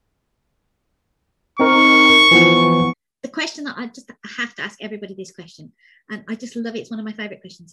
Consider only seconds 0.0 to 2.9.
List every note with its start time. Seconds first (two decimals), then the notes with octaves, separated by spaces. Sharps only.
1.60 C4 D#4 A#4 C#6
2.31 E3 F3 B3